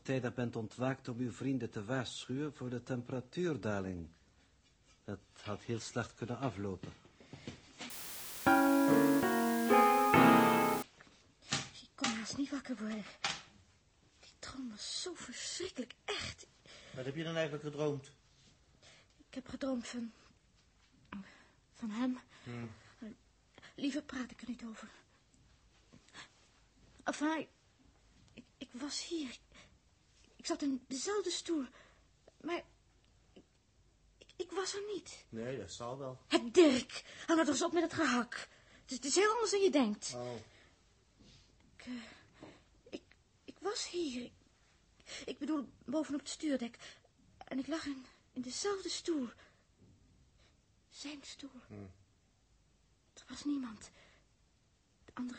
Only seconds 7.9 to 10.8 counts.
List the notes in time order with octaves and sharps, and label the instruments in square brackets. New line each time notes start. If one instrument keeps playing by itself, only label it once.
[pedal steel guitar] C#4 [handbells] E4 [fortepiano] G5 F6
[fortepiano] D3 A3 A#3
[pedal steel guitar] A#3 [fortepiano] F#4
[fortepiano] B3 [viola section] C4 [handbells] G#4 G#5
[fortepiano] A#1 C3 E3 [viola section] A#3 C4 E4 [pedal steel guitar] A4 D#5